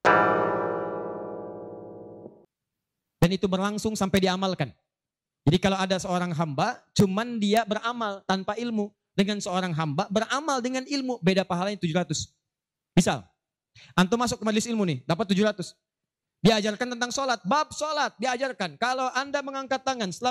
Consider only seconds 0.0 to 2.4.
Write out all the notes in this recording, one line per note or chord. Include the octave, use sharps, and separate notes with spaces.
A#1 G#2 E3 G3